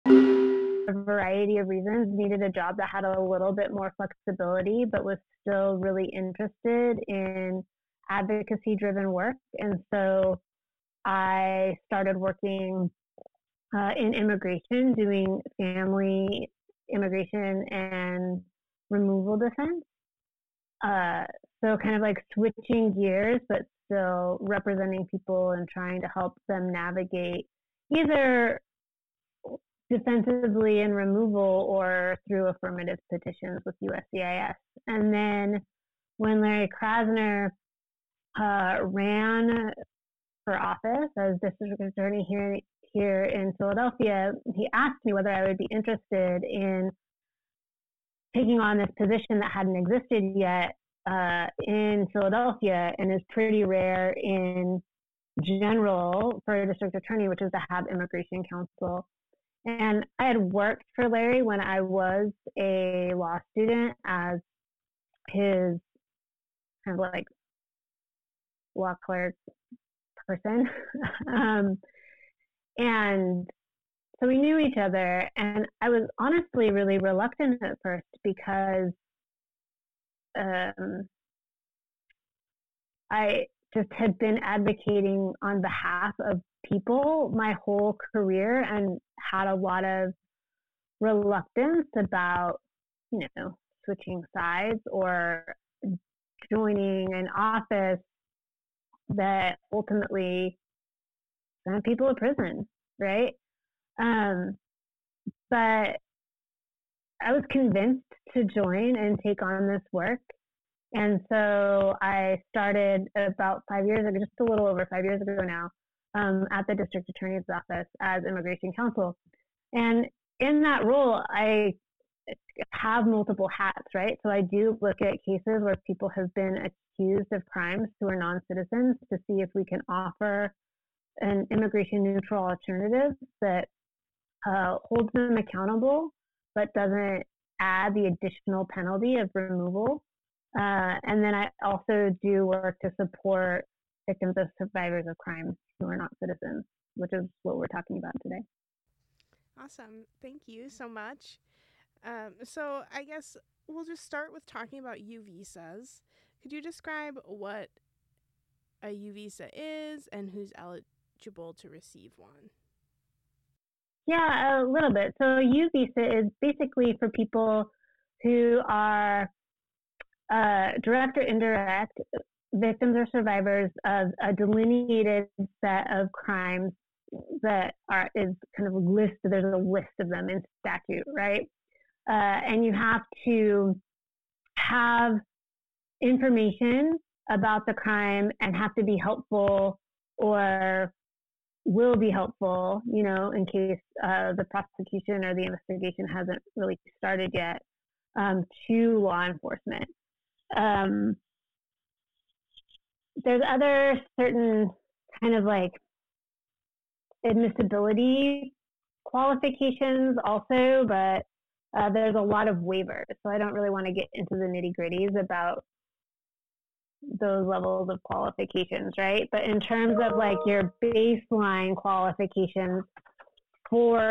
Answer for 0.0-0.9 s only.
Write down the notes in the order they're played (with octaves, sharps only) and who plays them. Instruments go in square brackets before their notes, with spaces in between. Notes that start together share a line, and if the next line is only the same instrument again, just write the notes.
[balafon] C4 G4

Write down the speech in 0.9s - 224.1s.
a variety of reasons needed a job that had a little bit more flexibility, but was still really interested in advocacy driven work. And so I started working uh, in immigration, doing family immigration and removal defense. Uh, so kind of like switching gears, but still representing people and trying to help them navigate either defensively in removal or through affirmative petitions with USCIS. And then when Larry Krasner uh, ran for office as district attorney here here in Philadelphia, he asked me whether I would be interested in taking on this position that hadn't existed yet uh, in Philadelphia and is pretty rare in general for a district attorney, which is to have immigration counsel. And I had worked for Larry when I was a law student as his kind of like law clerk person. um, and so we knew each other, and I was honestly really reluctant at first because um, I just had been advocating on behalf of people my whole career and had a lot of reluctance about, you know, switching sides or joining an office that ultimately sent people to prison, right? Um, but I was convinced to join and take on this work. And so I started about five years ago, just a little over five years ago now, um, at the district attorney's office as immigration counsel. And in that role, I have multiple hats, right? So I do look at cases where people have been accused of crimes who are non citizens to see if we can offer an immigration neutral alternative that uh, holds them accountable, but doesn't add the additional penalty of removal. Uh, and then I also do work to support victims of survivors of crimes who are not citizens, which is what we're talking about today. Awesome. Thank you so much. Um, so I guess we'll just start with talking about U visas. Could you describe what a U visa is and who's eligible to receive one? Yeah, a little bit. So U visa is basically for people who are uh, direct or indirect victims or survivors of a delineated set of crimes that are is kind of a list. There's a list of them in statute, right? Uh, and you have to have information about the crime and have to be helpful or will be helpful, you know, in case uh, the prosecution or the investigation hasn't really started yet, um, to law enforcement. Um, there's other certain kind of like admissibility qualifications also, but uh, there's a lot of waivers. So I don't really want to get into the nitty gritties about those levels of qualifications, right? But in terms of like your baseline qualifications for